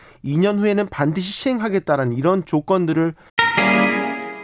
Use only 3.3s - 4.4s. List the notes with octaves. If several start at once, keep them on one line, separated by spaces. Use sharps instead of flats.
A#4
G3 A#3 C#4 E4 G#4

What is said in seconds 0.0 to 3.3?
2년 후에는 반드시 시행하겠다라는 이런 조건들을